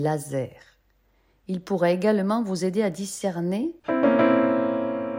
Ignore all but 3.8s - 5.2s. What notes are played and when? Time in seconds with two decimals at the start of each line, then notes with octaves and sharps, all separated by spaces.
3.88 C4 E4
4.03 A#3 C#4
4.19 C4 E4